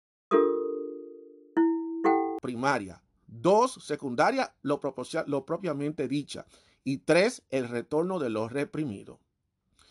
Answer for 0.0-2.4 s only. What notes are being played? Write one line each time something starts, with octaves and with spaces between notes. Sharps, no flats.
D4 F4 G4 A4 A#4 D#6
E4
E4 G4 A4 F#5 G5